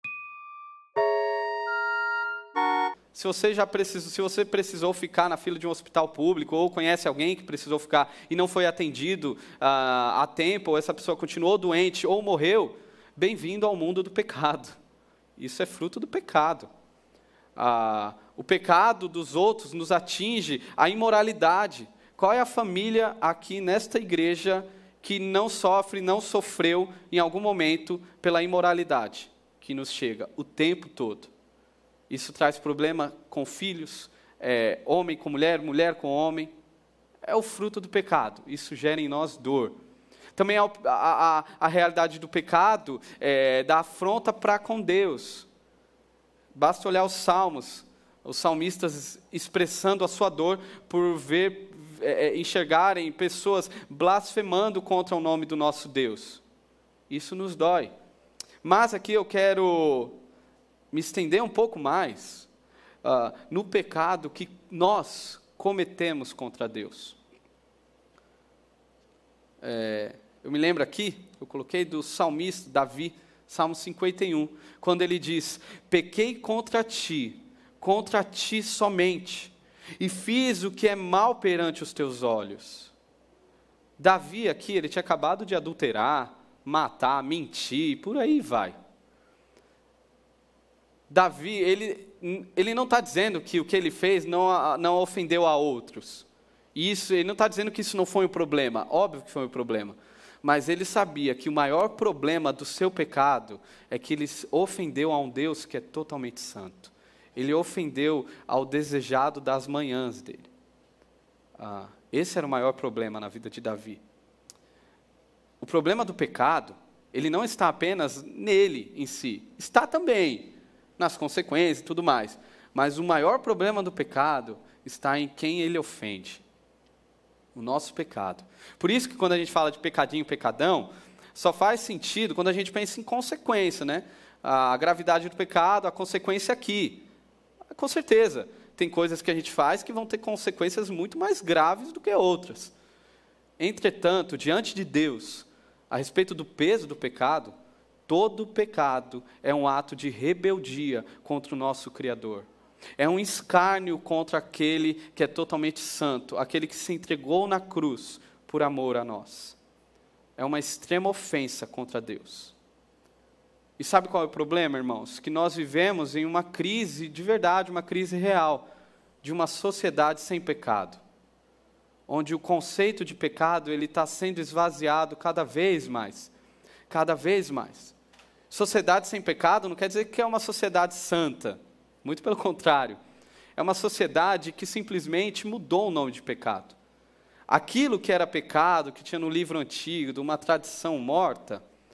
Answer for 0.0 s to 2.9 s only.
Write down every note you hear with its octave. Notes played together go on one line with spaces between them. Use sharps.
D6 D#7
G#4 C#5 E5 A#5
F6
D4 F#4 A#4 C#6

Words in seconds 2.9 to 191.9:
Se você já precisou, se você precisou ficar na fila de um hospital público, ou conhece alguém que precisou ficar e não foi atendido ah, a tempo, ou essa pessoa continuou doente ou morreu, bem-vindo ao mundo do pecado. Isso é fruto do pecado. O pecado dos outros nos atinge, a imoralidade. Qual é a família aqui nesta igreja que não sofre, não sofreu em algum momento pela imoralidade que nos chega o tempo todo? Isso traz problema com filhos, é, homem com mulher, mulher com homem. É o fruto do pecado. Isso gera em nós dor. Também a, a, a realidade do pecado, é, da afronta para com Deus. Basta olhar os salmos os salmistas expressando a sua dor por ver, é, é, enxergarem pessoas blasfemando contra o nome do nosso Deus. Isso nos dói. Mas aqui eu quero me estender um pouco mais uh, no pecado que nós cometemos contra Deus. É, eu me lembro aqui, eu coloquei do salmista Davi, Salmo 51, quando ele diz: Pequei contra ti, contra ti somente, e fiz o que é mal perante os teus olhos. Davi aqui, ele tinha acabado de adulterar, matar, mentir, por aí vai. Davi, ele, ele não está dizendo que o que ele fez não, não ofendeu a outros. Isso, ele não está dizendo que isso não foi um problema. Óbvio que foi um problema. Mas ele sabia que o maior problema do seu pecado é que ele ofendeu a um Deus que é totalmente santo. Ele ofendeu ao desejado das manhãs dele. Ah, esse era o maior problema na vida de Davi. O problema do pecado, ele não está apenas nele em si, está também nas consequências e tudo mais. Mas o maior problema do pecado está em quem ele ofende o nosso pecado. Por isso que quando a gente fala de pecadinho, pecadão, só faz sentido quando a gente pensa em consequência, né? A gravidade do pecado, a consequência aqui. Com certeza, tem coisas que a gente faz que vão ter consequências muito mais graves do que outras. Entretanto, diante de Deus, a respeito do peso do pecado, todo pecado é um ato de rebeldia contra o nosso Criador. É um escárnio contra aquele que é totalmente santo, aquele que se entregou na cruz por amor a nós. É uma extrema ofensa contra Deus. E sabe qual é o problema, irmãos? Que nós vivemos em uma crise de verdade, uma crise real, de uma sociedade sem pecado, onde o conceito de pecado ele está sendo esvaziado cada vez mais, cada vez mais. Sociedade sem pecado não quer dizer que é uma sociedade santa muito pelo contrário. É uma sociedade que simplesmente mudou o nome de pecado. Aquilo que era pecado, que tinha no livro antigo, de uma tradição morta,